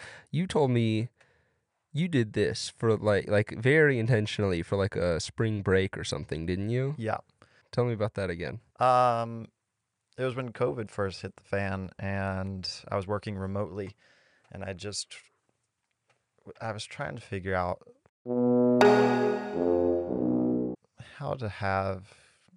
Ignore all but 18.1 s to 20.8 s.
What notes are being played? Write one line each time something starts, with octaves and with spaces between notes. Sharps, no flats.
B2
G#3
F2
B1